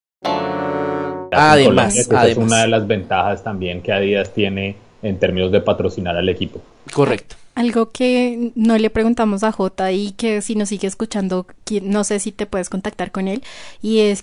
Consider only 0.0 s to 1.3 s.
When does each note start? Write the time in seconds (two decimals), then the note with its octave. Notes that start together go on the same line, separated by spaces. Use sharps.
0.25 F#2 D3 F3 F#3 A3 D4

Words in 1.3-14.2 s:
hace además, en Colombia, que además. es una de las ventajas también que Adidas tiene en términos de patrocinar al equipo. Correcto. Algo que no le preguntamos a Jota y que si nos sigue escuchando, no sé si te puedes contactar con él, y es